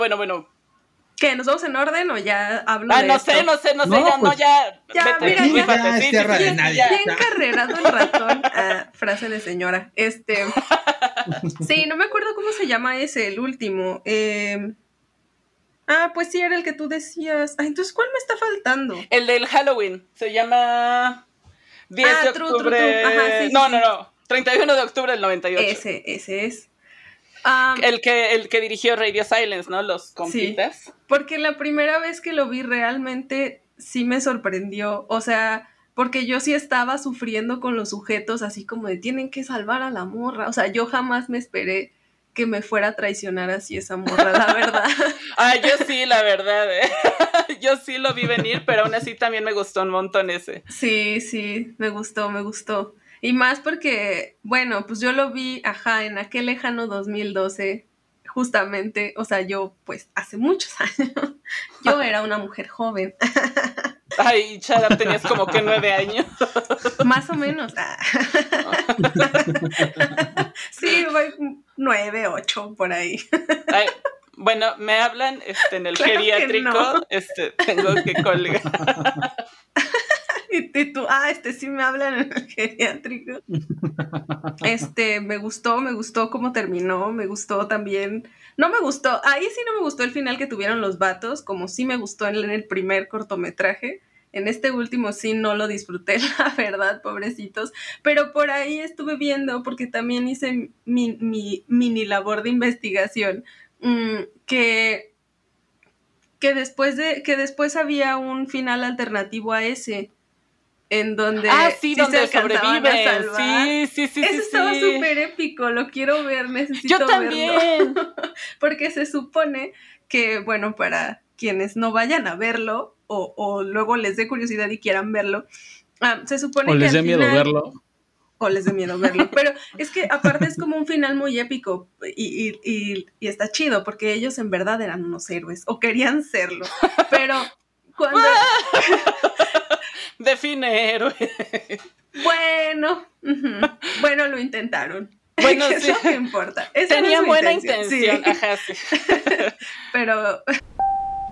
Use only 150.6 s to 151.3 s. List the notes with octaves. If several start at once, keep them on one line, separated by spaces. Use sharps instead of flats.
G5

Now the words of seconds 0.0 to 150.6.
bueno, bueno. ¿Qué? ¿Nos vamos en orden o ya hablo ah, de no sé, no sé, no sé, ya, no, pues, ya. Ya, mira, ya, ya, ya, ya, encarrerado el ratón. frase de señora. Este. sí, no me acuerdo cómo se llama ese, el último. Eh, ah, pues sí, era el que tú decías. Ah, entonces, ¿cuál me está faltando? El del Halloween. Se llama. 10 ah, de octubre. no, no, no. 31 de octubre del 98. Ese, ese es. el, que, el que dirigió Radio Silence, ¿no? Los compitas. Sí, porque la primera vez que lo vi realmente sí me sorprendió. O sea, porque yo sí estaba sufriendo con los sujetos, así como de tienen que salvar a la morra. O sea, yo jamás me esperé que me fuera a traicionar así esa morra, la verdad. ah, yo sí, la verdad. ¿eh? yo sí lo vi venir, pero aún así también me gustó un montón ese. Sí, sí, me gustó, me gustó. Y más porque, bueno, pues yo lo vi, ajá, en aquel lejano 2012, justamente, o sea, yo pues hace muchos años, yo era una mujer joven. Ay, Chara, tenías como que nueve años. Más o menos. Ah. sí, nueve, ocho, por ahí. bueno, me hablan este, en el geriátrico, este, tengo que colgar. Y, tú, ah, este sí me hablan en el geriátrico. Este, me gustó, me gustó cómo terminó, me gustó también. No me gustó, ahí sí no me gustó el final que tuvieron los vatos, como sí me gustó en el primer cortometraje. En este último sí no lo disfruté, la verdad, pobrecitos. Pero por ahí estuve viendo, porque también hice mi, mini labor de investigación, mm, que que después de que después había un final alternativo a ese en donde ah sí, donde sobrevive sí sí sí eso estaba súper épico lo quiero ver necesito yo también. Porque se supone que bueno para quienes no vayan a verlo o, o luego les dé curiosidad y quieran verlo ah, se supone o que les dé miedo verlo. O les dé miedo verlo. Pero es que aparte es como un final muy épico y, y, y, está chido porque ellos en verdad eran unos héroes o querían serlo. Pero cuando... Define héroe. Bueno, bueno, lo intentaron. Bueno, sí. no importa. Tenía buena intención. Ajá, sí. Pero,